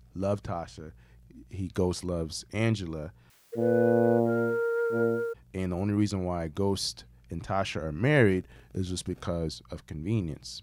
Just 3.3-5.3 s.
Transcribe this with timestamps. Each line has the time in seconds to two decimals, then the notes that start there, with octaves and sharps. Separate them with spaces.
3.53 A#4
3.57 A#2 B4
4.25 A#4
4.92 A#2